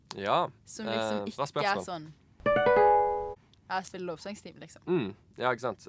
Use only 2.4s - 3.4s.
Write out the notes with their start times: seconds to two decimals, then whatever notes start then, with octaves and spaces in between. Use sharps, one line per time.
2.46 D5
2.56 F#5
2.66 B4
2.76 G#4